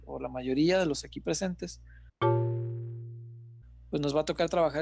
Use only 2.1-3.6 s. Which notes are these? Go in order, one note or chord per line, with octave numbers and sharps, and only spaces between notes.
A#2 F4 G4 C#5 A5